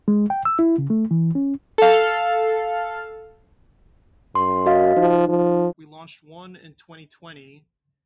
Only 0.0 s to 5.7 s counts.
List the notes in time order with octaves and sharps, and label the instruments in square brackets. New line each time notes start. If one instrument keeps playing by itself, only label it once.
[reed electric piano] G#3
G5
E6
E4
C#3
A3
E3
C#4
[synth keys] A4 F5
[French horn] F#2 [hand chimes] C6
[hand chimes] F#4 D#5 F5
[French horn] F3 [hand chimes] D#4
[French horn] F3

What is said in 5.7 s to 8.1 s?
We launched one in 2020.